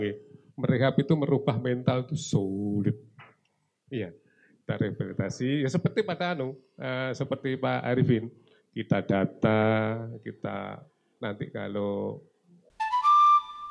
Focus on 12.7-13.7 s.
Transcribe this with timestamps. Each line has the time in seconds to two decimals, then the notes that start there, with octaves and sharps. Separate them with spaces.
12.80 A5
12.92 B5
13.03 D6